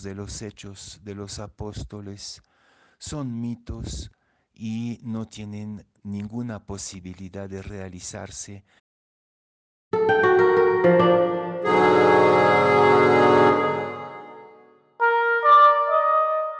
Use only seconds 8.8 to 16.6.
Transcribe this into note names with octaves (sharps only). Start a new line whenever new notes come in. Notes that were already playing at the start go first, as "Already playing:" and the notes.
A4
G5
F#4
A#4
A#4
F3
D4
G#2 B2 D3 F#3 G#4
A#4
D5
D#5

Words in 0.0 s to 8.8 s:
de los hechos de los apóstoles son mitos y no tienen ninguna posibilidad de realizarse